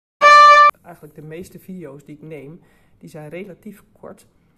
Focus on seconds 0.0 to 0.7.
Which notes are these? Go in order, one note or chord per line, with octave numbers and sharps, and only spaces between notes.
D5